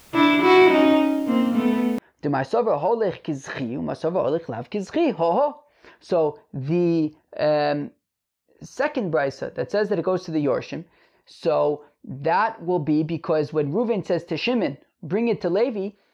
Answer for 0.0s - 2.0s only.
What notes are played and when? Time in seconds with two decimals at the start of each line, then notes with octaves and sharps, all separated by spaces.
0.14 D4 E4
0.42 E4 F#4
0.70 C#4 D#4
1.27 A#3 C4
1.55 A3 B3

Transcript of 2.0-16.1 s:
the Marsava Holech Kizchi, Holech Lav Kizchi, ho ho. So the um, second brisa that says that it goes to the Yorshim. So that will be because when Reuven says to Shimon, bring it to Levi,